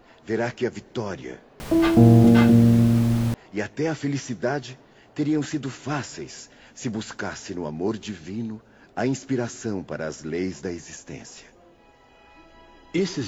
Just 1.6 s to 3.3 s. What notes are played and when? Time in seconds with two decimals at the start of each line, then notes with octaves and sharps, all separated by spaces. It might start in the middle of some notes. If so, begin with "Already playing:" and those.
1.71 E4
1.97 A#2
2.24 A#2
2.49 A#2